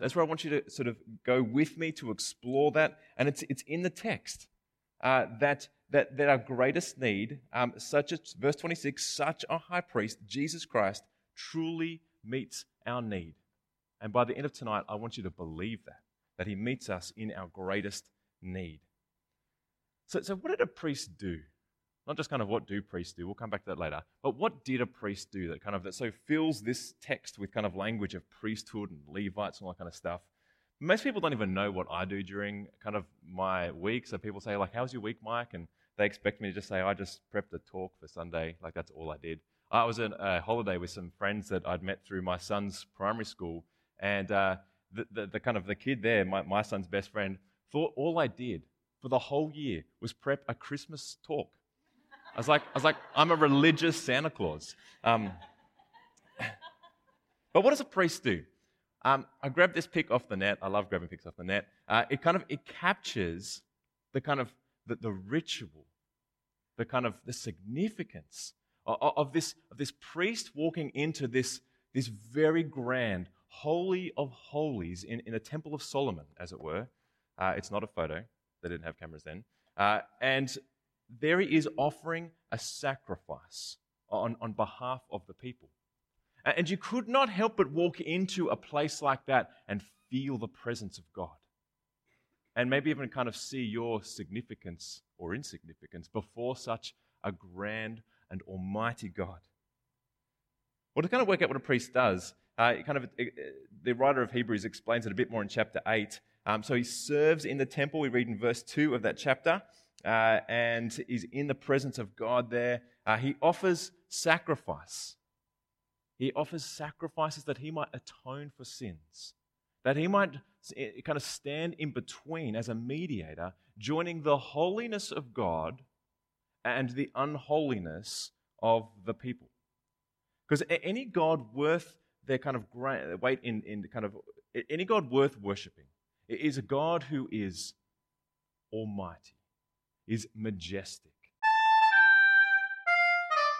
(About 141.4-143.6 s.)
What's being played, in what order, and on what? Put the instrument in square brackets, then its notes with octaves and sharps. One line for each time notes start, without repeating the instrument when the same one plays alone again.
[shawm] A5
A5
G5
F5
D#5
D5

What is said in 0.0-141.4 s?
That's where I want you to sort of go with me to explore that. And it's, it's in the text uh, that, that, that our greatest need, um, such as verse 26, such a high priest, Jesus Christ, truly meets our need. And by the end of tonight, I want you to believe that, that he meets us in our greatest need. So, so what did a priest do? Not just kind of what do priests do, we'll come back to that later, but what did a priest do that kind of that so fills this text with kind of language of priesthood and Levites and all that kind of stuff. Most people don't even know what I do during kind of my week. So people say, like, how's your week, Mike? And they expect me to just say, I just prepped a talk for Sunday. Like, that's all I did. I was on a holiday with some friends that I'd met through my son's primary school. And uh, the, the, the, kind of the kid there, my, my son's best friend, thought all I did for the whole year was prep a Christmas talk. I was like, I was like, I'm a religious Santa Claus. Um, but what does a priest do? Um, I grabbed this pic off the net. I love grabbing pics off the net. Uh, it kind of it captures the kind of the, the ritual, the kind of the significance of, of, this of this priest walking into this this very grand holy of holies in, in a temple of Solomon, as it were. Uh, it's not a photo. They didn't have cameras then. Uh, and there he is offering a sacrifice on, on behalf of the people. And you could not help but walk into a place like that and feel the presence of God. and maybe even kind of see your significance or insignificance before such a grand and almighty God. Well, to kind of work out what a priest does, uh, kind of the writer of Hebrews explains it a bit more in chapter 8. Um, so he serves in the temple. We read in verse 2 of that chapter, uh, and is in the presence of God there. Uh, he offers sacrifice. He offers sacrifices that he might atone for sins, that he might eh, kind of stand in between as a mediator, joining the holiness of God and the unholiness of the people. Because any God worth their kind of weight in, in kind of any God worth worshipping is a God who is almighty, is majestic,